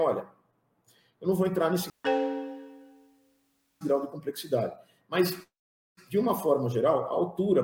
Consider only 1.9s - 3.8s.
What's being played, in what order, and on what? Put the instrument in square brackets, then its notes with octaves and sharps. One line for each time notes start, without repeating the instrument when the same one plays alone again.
[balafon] C#4 A4 C5 G5